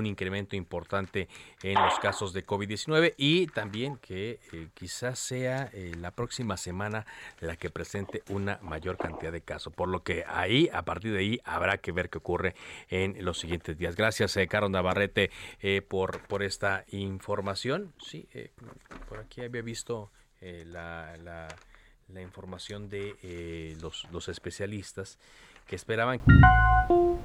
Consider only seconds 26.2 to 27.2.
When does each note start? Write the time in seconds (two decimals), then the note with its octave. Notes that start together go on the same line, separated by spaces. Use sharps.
26.26 C2 F2 A#2 C#3 F6 A#6
26.43 A1 F#5 C6 F#6
26.90 F4